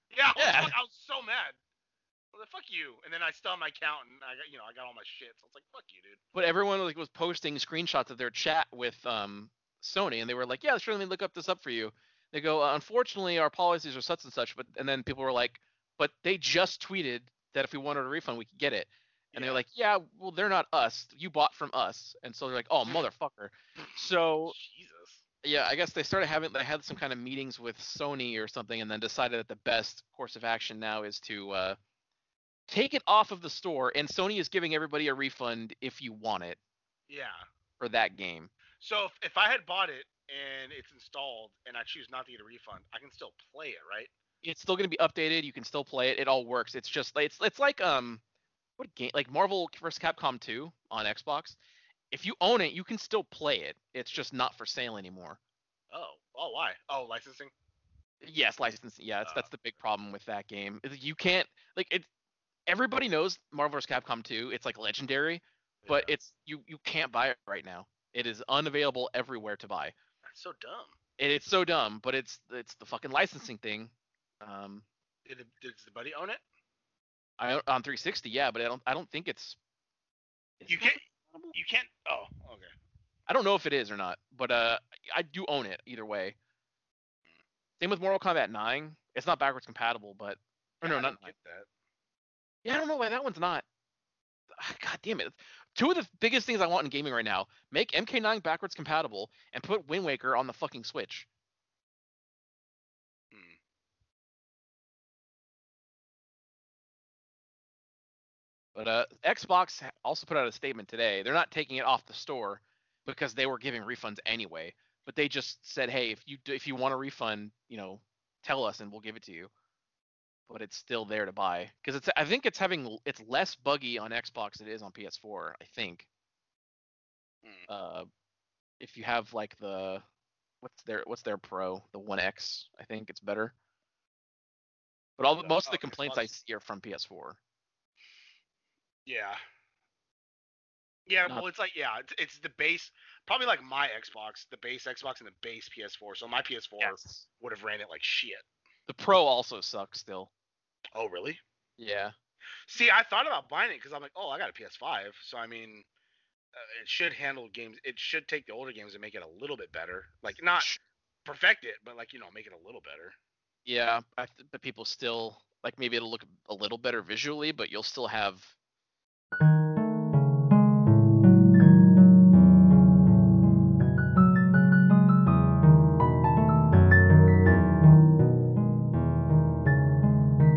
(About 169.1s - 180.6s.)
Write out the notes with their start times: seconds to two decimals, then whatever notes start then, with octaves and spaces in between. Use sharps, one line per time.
169.32 F#6
169.40 D#3 G#6
169.76 A3
170.13 C#3
170.51 G#3
170.87 A2
171.23 F#3
171.54 A6
171.60 D#3 G#6
171.97 F#3
172.33 E2
172.70 C#3
173.07 A2
173.43 G#3
173.80 B2 G#6
173.98 F#6
174.16 F#3 E6
174.35 A6
174.53 C#3 F#6
174.72 F#6
174.89 G#3 D#6
175.09 E6
175.26 E2 D#6
175.63 D#3
176.00 B2 B5
176.24 A5
176.37 A3
176.48 E6
176.72 F#2 G#6
176.91 A6
177.10 D#3
177.28 B6
177.46 E2 A6
177.83 D#3
178.19 B2
178.56 G#3
178.93 E2
179.29 D#3
179.65 C#3 A6
180.03 G#3
180.40 D#3 B6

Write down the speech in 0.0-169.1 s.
Yeah, I was, Yeah. fuck- I was so mad. Well, then fuck you. And then I have my account, and I got you know I got all my shit. So it's like, fuck you, dude. But everyone like was posting screenshots of their chat with um Sony, and they were like, "Yeah, sure, let me look up this up for you." They go, uh, "Unfortunately, our policies are such and such," but and then people were like, "But they just tweeted that if we wanted a refund, we could get it." And Yeah. they're like, "Yeah, well, they're not us. You bought from us." And so they're like, "Oh, motherfucker." So Jesus. Yeah, I guess they started having they had some kind of meetings with Sony or something, and then decided that the best course of action now is to uh, take it off of the store, and Sony is giving everybody a refund if you want it Yeah. for that game. So if, if I had bought it and it's installed and I choose not to get a refund, I can still play it, right? It's still going to be updated. You can still play it. It all works. It's just it's it's like um what game like Marvel vs. Capcom 2 on Xbox. If you own it, you can still play it. It's just not for sale anymore. Oh, oh, why? Oh, licensing. Yes, licensing. Yeah, that's, Uh, that's the big problem with that game. You can't like it. Everybody knows Marvel vs. Capcom 2. It's like legendary, but Yeah. it's you you can't buy it right now. It is unavailable everywhere to buy. that's so dumb. And it's so dumb, but it's it's the fucking licensing thing. Um, Did, it, does the buddy own it? I on 360, yeah, but I don't I don't think it's. You can't. Compatible? You can't. Oh, okay. I don't know if it is or not, but uh, I do own it either way. Same with Mortal Kombat 9. It's not backwards compatible, but or no, Yeah, I not don't 9. get that. Yeah, I don't know why that one's not. God damn it! Two of the biggest things I want in gaming right now: make MK9 backwards compatible and put Wind Waker on the fucking Switch. But uh, Xbox also put out a statement today. They're not taking it off the store because they were giving refunds anyway. But they just said, hey, if you do, if you want a refund, you know, tell us and we'll give it to you. But it's still there to buy because it's I think it's having it's less buggy on Xbox than it is on PS4. I think. Hmm. Uh, if you have like the what's their what's their Pro, the One X, I think it's better. But all most of the complaints I see are from PS4. Yeah. Yeah, Not- well, it's like yeah, it's, it's the base, probably like my Xbox, the base Xbox and the base PS4. So my PS4 Yes. would have ran it like shit. The Pro also sucks still. Oh, really? Yeah. See, I thought about buying it because I'm like, oh, I got a PS5, so I mean, uh, it should handle games. It should take the older games and make it a little bit better. Like not perfect it, but like you know, make it a little better. Yeah, th- but people still like maybe it'll look a little better visually, but you'll still have